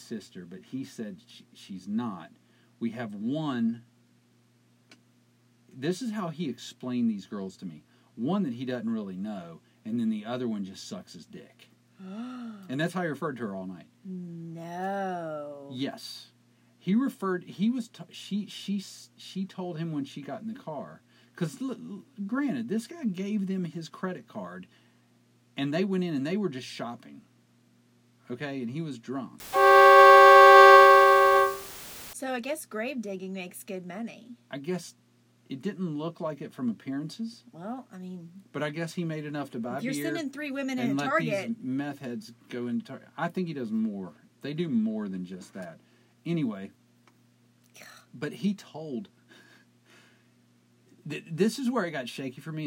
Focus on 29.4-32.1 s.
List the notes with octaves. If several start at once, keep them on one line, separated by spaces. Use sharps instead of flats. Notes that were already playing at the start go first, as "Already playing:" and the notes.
G4 C#5